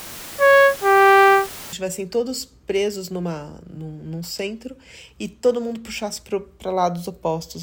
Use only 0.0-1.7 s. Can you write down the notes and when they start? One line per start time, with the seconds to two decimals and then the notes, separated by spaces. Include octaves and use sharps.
0.41 C#5
0.84 G4